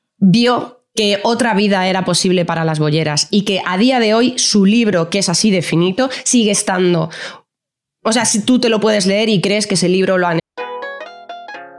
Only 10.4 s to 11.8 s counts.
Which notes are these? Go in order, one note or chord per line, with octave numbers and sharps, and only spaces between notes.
B2 G#3 B3 B4
C#5
D#5
F5
F5
G#5
C#3 F3